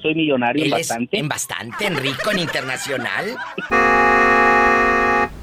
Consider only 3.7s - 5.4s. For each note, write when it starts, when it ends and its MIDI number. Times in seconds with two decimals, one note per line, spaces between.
3.71 5.24 58
3.71 5.24 60
3.71 5.24 66
3.71 5.24 68
3.71 5.24 80